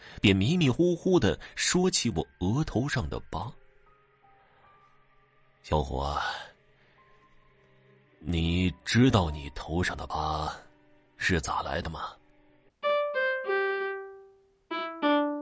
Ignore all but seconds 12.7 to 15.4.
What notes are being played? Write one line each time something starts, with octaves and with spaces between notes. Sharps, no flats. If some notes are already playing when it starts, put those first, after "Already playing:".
D5
C5
G4
E4
D4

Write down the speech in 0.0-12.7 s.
便迷迷糊糊的说起我额头上的疤。小伙，你知道你头上的疤是咋来的吗？